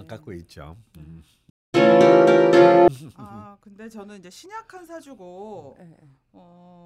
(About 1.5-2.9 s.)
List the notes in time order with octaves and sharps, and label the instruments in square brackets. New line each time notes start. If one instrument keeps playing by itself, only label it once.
[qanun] E3 A3 C#4 F4 A4
G4 A#4
G4 A#4
F3 C#4 F4 A4